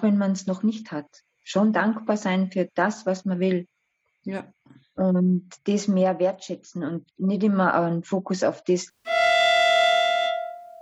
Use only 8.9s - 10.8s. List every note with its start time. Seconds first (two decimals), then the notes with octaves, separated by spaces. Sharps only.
9.09 E5 F5